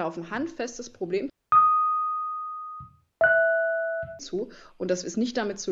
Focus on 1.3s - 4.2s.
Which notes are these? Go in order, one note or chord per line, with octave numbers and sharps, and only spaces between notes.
D#6
E5 F#6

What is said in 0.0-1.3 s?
da auf ein handfestes Problem